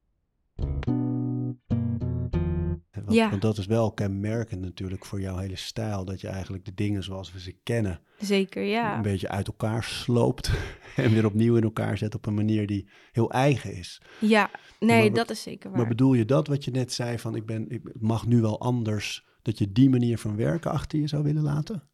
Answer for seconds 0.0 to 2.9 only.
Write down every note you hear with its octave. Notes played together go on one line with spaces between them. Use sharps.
E1 C#2
B2 B3 D4
G2 B2 A#3
F2 B2
F#1 E2 D#3 F3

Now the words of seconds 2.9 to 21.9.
Want, ja. want, dat is wel kenmerkend natuurlijk voor jouw hele stijl. Dat je eigenlijk de dingen zoals we ze kennen. Zeker, ja. Een beetje uit elkaar sloopt. En weer opnieuw in elkaar zet op een manier die heel eigen is. Ja, nee, dat is zeker waar. Maar bedoel je dat wat je net zei van ik ben, ik mag nu wel anders dat je die manier van werken achter je zou willen laten?